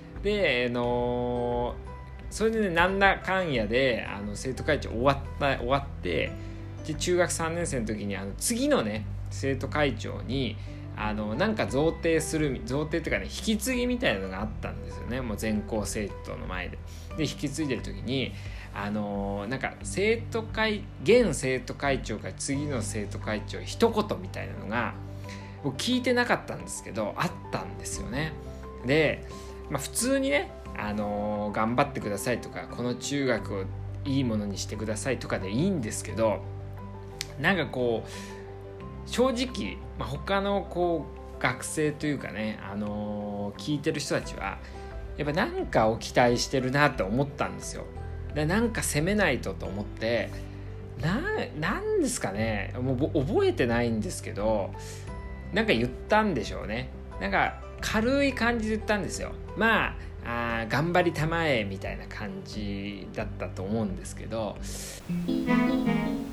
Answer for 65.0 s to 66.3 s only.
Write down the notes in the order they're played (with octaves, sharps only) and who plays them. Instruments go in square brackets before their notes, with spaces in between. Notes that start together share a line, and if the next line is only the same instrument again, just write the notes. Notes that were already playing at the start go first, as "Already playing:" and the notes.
[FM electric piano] F3
A3 C4 E4
[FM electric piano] F3 [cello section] A3 B3
[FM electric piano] A3 C4 E4
[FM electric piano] E3 [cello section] G#3 A#3
[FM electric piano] A3 C#4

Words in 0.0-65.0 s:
であのそれでねなんだかんやであの生徒会長終わった終わって で中学3年生の時にあの次のね生徒会長に あのなんか贈呈する贈呈っていうかね引き継ぎみたいなのがあったんですよねもう全校生徒の前で。で引き継いでる時にあのなんか生徒会現生徒会長が次の生徒会長一言みたいなのが僕聞いてなかったんですけどあったんですよね。で、まあ、普通にね、あの頑張ってくださいとかこの中学をいいものにしてくださいとかでいいんですけどなんかこう正直、まあ、他のこう学生というかね、あの聞いてる人たちはやっぱ何かを期待してるなって思ったんですよ。でなんか攻めないとと思ってななんですかねもう覚えてないんですけどなんか言ったんでしょうねなんか軽い感じで言ったんですよまああ頑張りたまえみたいな感じだったと思うんですけど